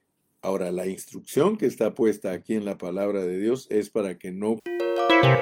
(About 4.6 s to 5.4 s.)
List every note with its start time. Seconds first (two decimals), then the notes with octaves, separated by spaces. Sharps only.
4.66 F4
4.80 A#4 C#5
4.96 C#5 F5 D6
5.10 E4 C5 B6 C#7
5.23 C3 A#4 B4 G#5